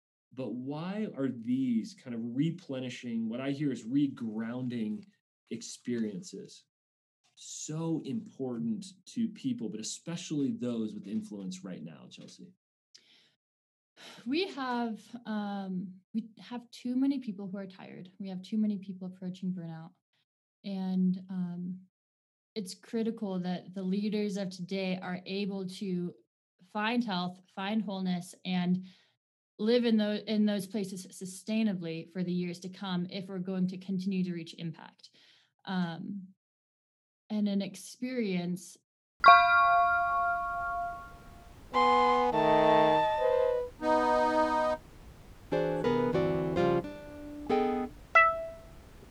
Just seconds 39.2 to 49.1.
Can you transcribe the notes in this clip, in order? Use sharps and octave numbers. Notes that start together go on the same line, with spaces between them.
F5 C#6 F6
B3 G#5 C6
D#3 A3 D#5 A5
B4 C5
B3 D#4
E3 D4 F#4 G#4 C5 D5
C3 E3 B3 G#4 A#4 B4
D2 G2 E3 C4 F#4 D5
C#3 F3 G3 F4 C5
D4
B3 G#4 A4 D#5 G5
E5